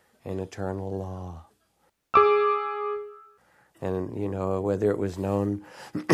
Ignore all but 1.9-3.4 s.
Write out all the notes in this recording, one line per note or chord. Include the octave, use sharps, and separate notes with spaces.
G#4 D6 E6